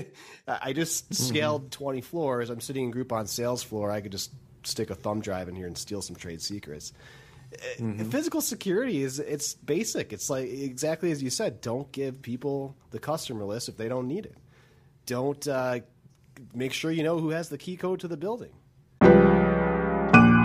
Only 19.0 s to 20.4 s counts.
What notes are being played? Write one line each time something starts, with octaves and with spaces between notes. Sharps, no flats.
C#2 F3 G3 B4
A#1 D#2 D6 F#6 D#7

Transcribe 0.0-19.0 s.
I just mm-hmm. scaled mm-hmm. 20 floors. I'm sitting in groupon sales floor. I could just stick a thumb drive in here and steal some trade secrets. Mm-hmm. Physical security is it's basic. It's like exactly as you said. Don't give people the customer list if they don't need it. Don't uh, make sure you know who has the key code to the building.